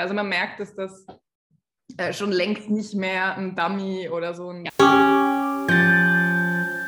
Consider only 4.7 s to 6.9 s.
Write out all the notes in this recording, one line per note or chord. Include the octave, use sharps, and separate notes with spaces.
C#4 G4 D6
F3 G6 A6